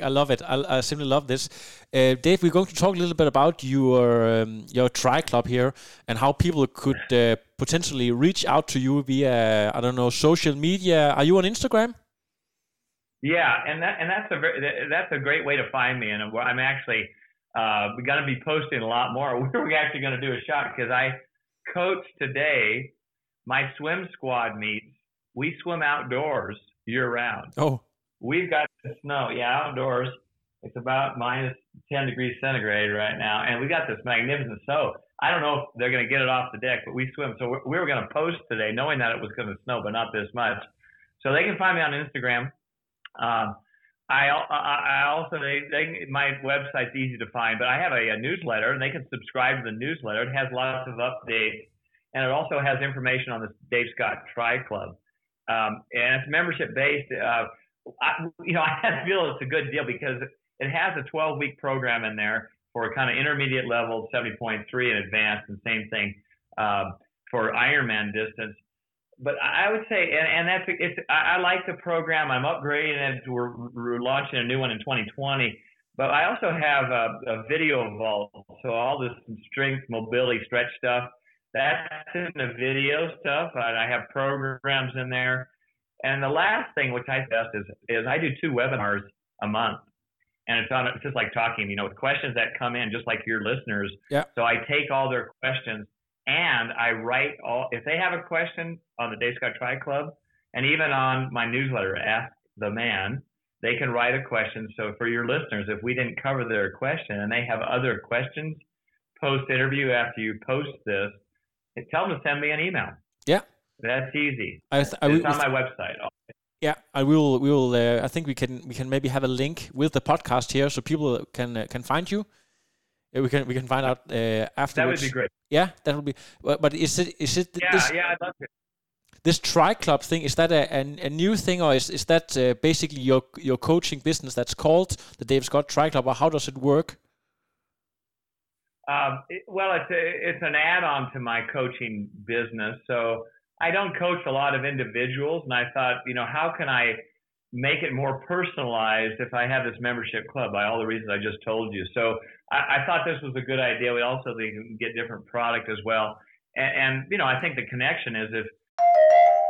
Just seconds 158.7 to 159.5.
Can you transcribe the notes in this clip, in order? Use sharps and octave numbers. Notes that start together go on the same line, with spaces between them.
F5
D#5
F5
G5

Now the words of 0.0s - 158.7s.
I love it. I, I simply love this. Uh, Dave, we're going to talk a little bit about your um, your tri club here and how people could uh, potentially reach out to you via I don't know social media. Are you on Instagram? Yeah, and that and that's a very, that's a great way to find me, and I'm actually uh, going to be posting a lot more. We're actually going to do a shot because I coach today my swim squad meets. We swim outdoors year round. Oh. We've got the snow, yeah, outdoors. It's about minus 10 degrees centigrade right now, and we got this magnificent snow. I don't know if they're going to get it off the deck, but we swim. So we're, were going to post today, knowing that it was going to snow, but not this much. So they can find me on Instagram. Um, I, I also they, they my website's easy to find, but I have a, a newsletter, and they can subscribe to the newsletter. It has lots of updates, and it also has information on the Dave Scott Tri Club um, and it's membership based. Uh, I, you know, I feel it's a good deal because it has a 12 week program in there for kind of intermediate level, 70.3 and advanced, and same thing um, for Ironman distance. But I would say, and, and that's it's. I, I like the program. I'm upgrading it. We're, we're launching a new one in 2020. But I also have a, a video vault, so all this strength, mobility, stretch stuff that's in the video stuff. And I have programs in there. And the last thing, which I best is, is I do two webinars a month. And it's on, it's just like talking, you know, with questions that come in, just like your listeners. Yeah. So I take all their questions and I write all, if they have a question on the Dave Scott Tri Club and even on my newsletter, Ask the Man, they can write a question. So for your listeners, if we didn't cover their question and they have other questions post interview after you post this, tell them to send me an email. Yeah, that's easy. I th- I, it's on my website. Yeah, I will. We will. Uh, I think we can. We can maybe have a link with the podcast here, so people can uh, can find you. We can we can find out uh, afterwards. That would be great. Yeah, that would be. But is it is it? Yeah, this, yeah, I'd love it. This tri club thing is that a, a, a new thing, or is is that uh, basically your your coaching business that's called the Dave Scott Tri Club, or how does it work? Um, it, well, it's a, it's an add-on to my coaching business. So I don't coach a lot of individuals, and I thought, you know, how can I make it more personalized if I have this membership club by all the reasons I just told you. So I, I thought this was a good idea. We also can get different product as well. And, and, you know, I think the connection is if,